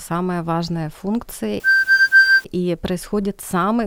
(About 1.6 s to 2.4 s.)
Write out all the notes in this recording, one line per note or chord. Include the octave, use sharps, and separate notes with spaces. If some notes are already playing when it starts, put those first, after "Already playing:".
G6
G6
G6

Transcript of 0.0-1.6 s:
самые важные функции,